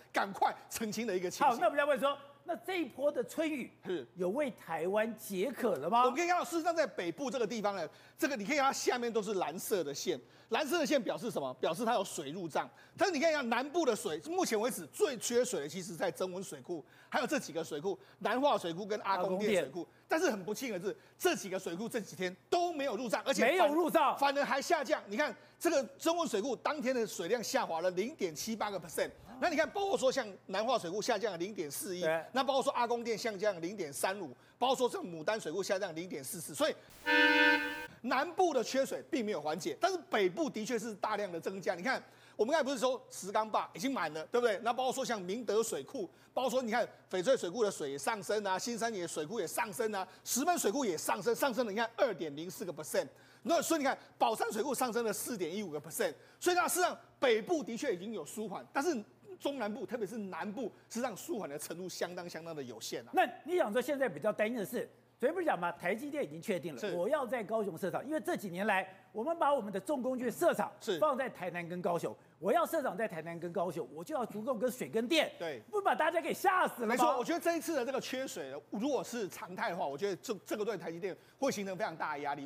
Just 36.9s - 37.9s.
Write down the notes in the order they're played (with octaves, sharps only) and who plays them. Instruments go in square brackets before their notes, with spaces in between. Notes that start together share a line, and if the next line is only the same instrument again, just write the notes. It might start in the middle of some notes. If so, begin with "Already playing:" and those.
[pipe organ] D4 D#4 B4 D5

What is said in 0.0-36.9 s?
赶快澄清的一个情形。好，那我们要问说。那这一波的春雨是有为台湾解渴了吗？我们可以看到，事实上在北部这个地方呢，这个你可以看它下面都是蓝色的线，蓝色的线表示什么？表示它有水入账。但是你看一下南部的水，目前为止最缺水的，其实在增文水库，还有这几个水库，南化水库跟阿公店水库。但是很不幸的是，这几个水库这几天都没有入账，而且没有入账，反而还下降。你看这个增文水库当天的水量下滑了零点七八个 percent。那你看，包括说像南化水库下降了零点四一，那包括说阿公店下降零点三五，包括说这牡丹水库下降零点四四，所以